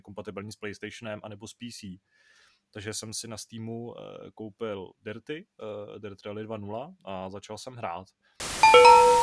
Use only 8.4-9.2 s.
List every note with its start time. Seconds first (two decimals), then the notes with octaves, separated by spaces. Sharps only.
8.63 A5
8.74 B4
8.85 A#5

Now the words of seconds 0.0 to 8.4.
kompatibilní s PlayStationem anebo s PC. Takže jsem si na Steamu eh, koupil Dirty, eh, Dirt Rally 2.0 a začal jsem hrát.